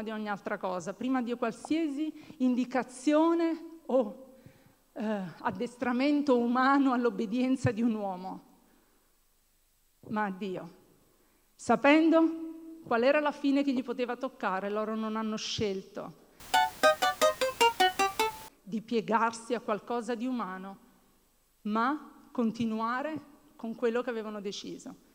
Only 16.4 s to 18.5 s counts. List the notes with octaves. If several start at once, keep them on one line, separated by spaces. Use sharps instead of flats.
F#5 A5
D#5 G5
D5 F#5
C5 D#5
C5
A#4
F#4
G4
A4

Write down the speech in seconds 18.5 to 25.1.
di piegarsi a qualcosa di umano, ma continuare con quello che avevano deciso